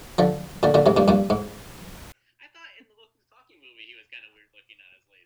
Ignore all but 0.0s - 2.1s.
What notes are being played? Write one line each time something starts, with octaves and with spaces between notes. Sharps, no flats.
D3 F3
A#2 D3
A#2 D3
G#2 C3
G2 A#2
G2 A#2
G#2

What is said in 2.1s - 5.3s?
I thought in the Look Who's Talking movie he was kind of weird looking honestly.